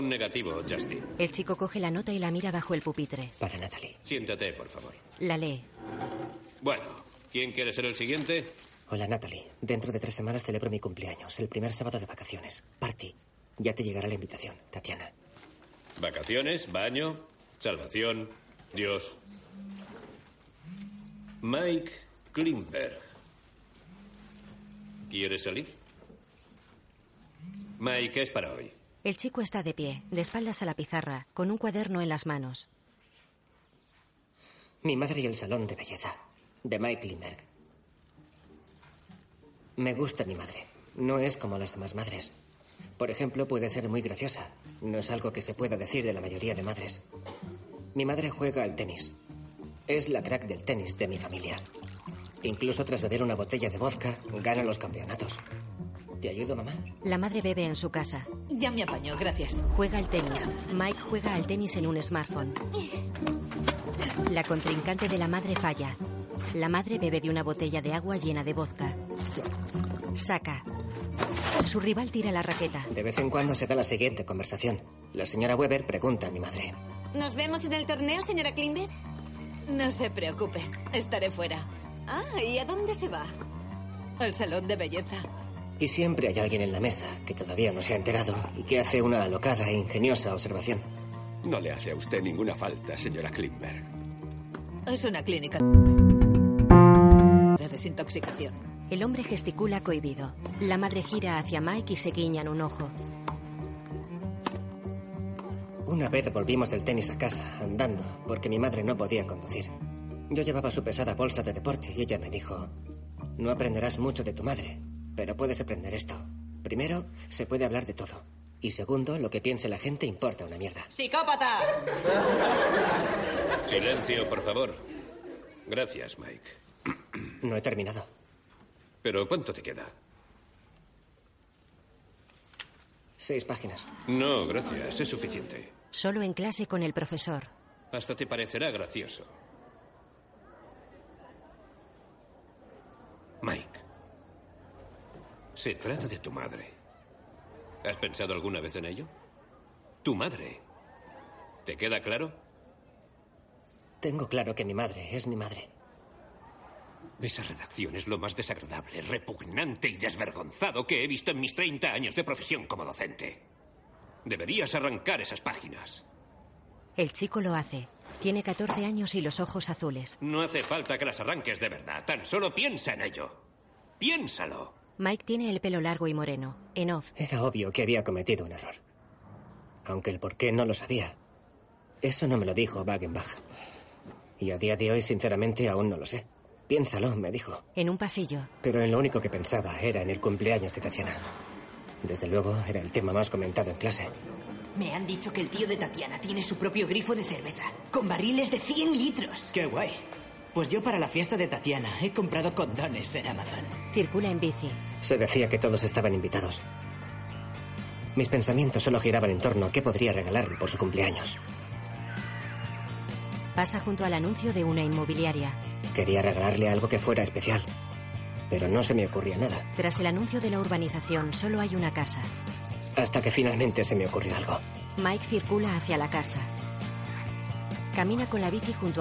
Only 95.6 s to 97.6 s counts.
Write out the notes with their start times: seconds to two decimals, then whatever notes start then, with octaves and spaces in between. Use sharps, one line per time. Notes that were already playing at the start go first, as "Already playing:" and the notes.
Already playing: B2 B3
95.74 F#2
95.86 F2
95.98 F#2
96.10 G#2
96.21 G#2
96.35 F#2
96.59 A2
96.70 B2 F3 F4
96.94 F#2
97.11 F2
97.19 F#2